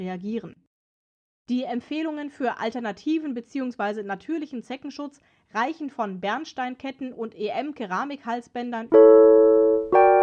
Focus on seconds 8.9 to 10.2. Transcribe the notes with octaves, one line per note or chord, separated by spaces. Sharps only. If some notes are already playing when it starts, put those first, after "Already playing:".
E4 A4 C#5
F#4 A#4 D5 G5